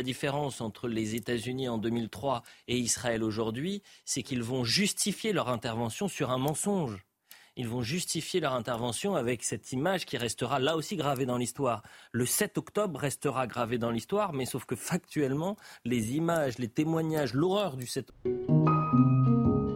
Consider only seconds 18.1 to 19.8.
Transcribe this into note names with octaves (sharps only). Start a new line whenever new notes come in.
F#4
D#3
D#6
C3
A#3
C#2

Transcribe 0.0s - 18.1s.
différence entre les États-Unis en 2003 et Israël aujourd'hui, c'est qu'ils vont justifier leur intervention sur un mensonge ils vont justifier leur intervention avec cette image qui restera là aussi gravée dans l'histoire. Le 7 octobre restera gravé dans l'histoire, mais sauf que factuellement, les images, les témoignages, l'horreur du 7